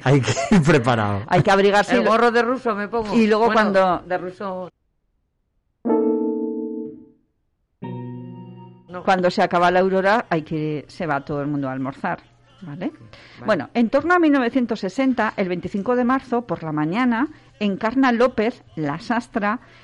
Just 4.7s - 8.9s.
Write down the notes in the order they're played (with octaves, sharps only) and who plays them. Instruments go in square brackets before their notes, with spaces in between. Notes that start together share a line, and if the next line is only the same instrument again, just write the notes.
[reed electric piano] A#3 B3 C#4 D#4 E4 A4
[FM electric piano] B2 F3 F#3 B3 A#5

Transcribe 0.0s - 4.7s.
hay que ir preparado. Hay que abrigarse. y El gorro de ruso me pongo. Y luego Bueno, cuando- De ruso